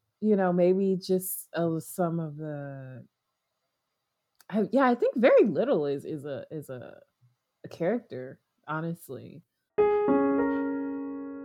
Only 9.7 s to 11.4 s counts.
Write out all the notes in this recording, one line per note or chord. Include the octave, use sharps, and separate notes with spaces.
G#4
C#4
A#4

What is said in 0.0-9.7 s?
you know maybe just uh, some of the. I, yeah, I think very little is is a is a, a character honestly,